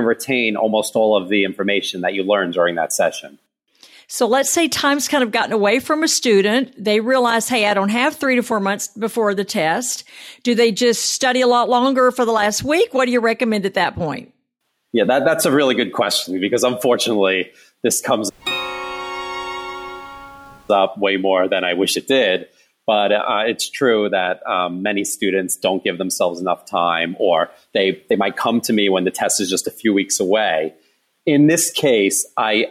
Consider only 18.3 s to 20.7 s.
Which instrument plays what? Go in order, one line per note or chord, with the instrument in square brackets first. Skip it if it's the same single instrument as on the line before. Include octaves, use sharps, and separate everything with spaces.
[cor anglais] C#4 [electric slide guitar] F#4 C5 [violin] A#5 C#6 [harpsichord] D#6